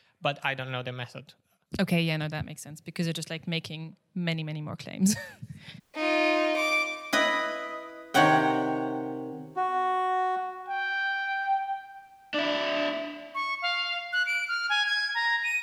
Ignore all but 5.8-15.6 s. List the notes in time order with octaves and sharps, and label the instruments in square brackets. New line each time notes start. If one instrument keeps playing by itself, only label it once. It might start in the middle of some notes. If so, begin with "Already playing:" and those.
[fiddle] D#4 F4
D6
[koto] E4 B4 D#5
C3 D#3 C#5 F#5 G5
[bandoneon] F#4
[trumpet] G5
[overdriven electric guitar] D4 E4
[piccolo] C#6
F5
F#6
D7
F6
G#5
G#6
A#5
D#7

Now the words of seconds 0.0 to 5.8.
but i don't know the method. Okay yeah no that makes sense because you're just like making many many more claims.